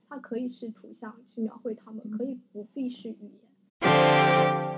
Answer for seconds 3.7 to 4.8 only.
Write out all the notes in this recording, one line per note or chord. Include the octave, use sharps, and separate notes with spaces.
D3 F3 C4 G4